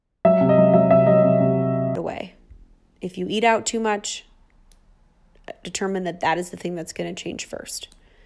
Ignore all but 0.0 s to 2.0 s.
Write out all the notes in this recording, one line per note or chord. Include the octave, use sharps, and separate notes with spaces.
F#3 E5
C3
D#5
F#3
F#3 E5
C3 E5
F#3 D#5
C3
C3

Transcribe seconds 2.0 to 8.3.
away. If you eat out too much, determine that that is the thing that's going to change first.